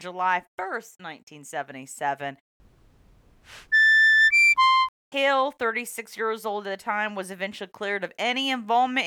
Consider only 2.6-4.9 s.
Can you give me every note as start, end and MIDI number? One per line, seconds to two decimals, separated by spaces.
3.72 4.30 93
4.32 4.52 98
4.58 4.83 84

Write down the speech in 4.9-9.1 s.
Hill, 36 years old at the time, was eventually cleared of any involvement